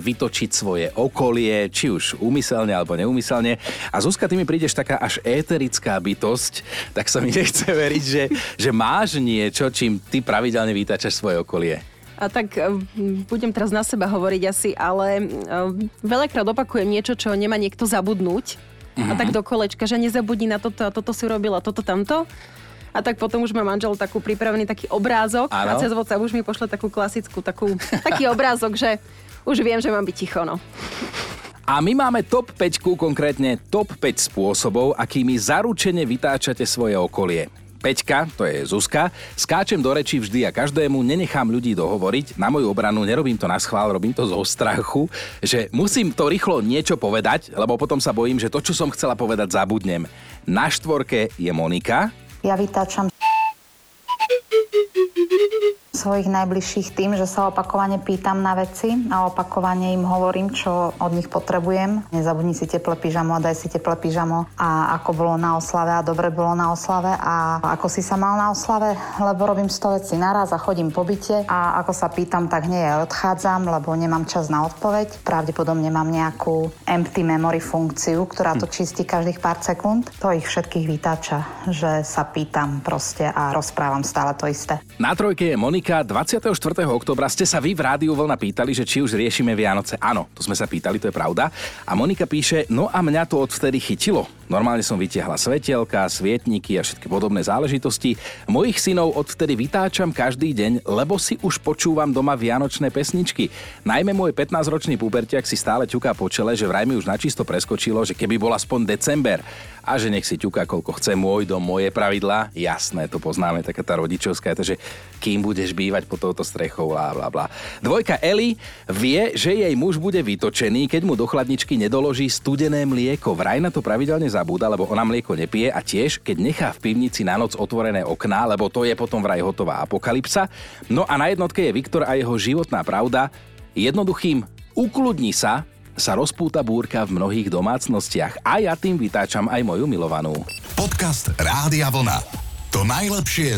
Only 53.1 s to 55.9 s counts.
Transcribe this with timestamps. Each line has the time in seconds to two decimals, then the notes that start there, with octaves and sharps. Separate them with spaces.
53.22 A5
54.08 B5
54.19 A5
54.30 B4
54.52 A4
54.73 G#4
54.95 F#4
55.16 F4
55.30 F#4
55.38 G#4
55.51 A4
55.61 G#4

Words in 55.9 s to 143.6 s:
svojich najbližších tým, že sa opakovane pýtam na veci a opakovane im hovorím, čo od nich potrebujem. Nezabudni si teplé pyžamo a daj si teplé pyžamo a ako bolo na oslave a dobre bolo na oslave a ako si sa mal na oslave, lebo robím 100 vecí naraz a chodím po byte a ako sa pýtam, tak nie odchádzam, lebo nemám čas na odpoveď. Pravdepodobne mám nejakú empty memory funkciu, ktorá to čistí každých pár sekúnd. To ich všetkých vytáča, že sa pýtam proste a rozprávam stále to isté. Na trojke je Monika. 24. oktobra ste sa vy v Rádiu Vlna pýtali, že či už riešime Vianoce. Áno, to sme sa pýtali, to je pravda. A Monika píše, no a mňa to odvtedy chytilo. Normálne som vytiahla svetielka, svietniky a všetky podobné záležitosti. Mojich synov odvtedy vytáčam každý deň, lebo si už počúvam doma vianočné pesničky. Najmä môj 15-ročný pubertiak si stále ťuká po čele, že vraj mi už načisto preskočilo, že keby bol aspoň december a že nech si ťuká koľko chce môj dom, moje pravidlá. Jasné, to poznáme, taká tá rodičovská, takže kým budeš bývať pod touto strechou, bla bla bla. Dvojka Eli vie, že jej muž bude vytočený, keď mu do chladničky nedoloží studené mlieko. Vraj na to pravidelne zabúda, lebo ona mlieko nepije a tiež, keď nechá v pivnici na noc otvorené okná, lebo to je potom vraj hotová apokalypsa. No a na jednotke je Viktor a jeho životná pravda. Jednoduchým ukludni sa, sa rozpúta búrka v mnohých domácnostiach a ja tým vytáčam aj moju milovanú. Podcast Rádia Vlna. To najlepšie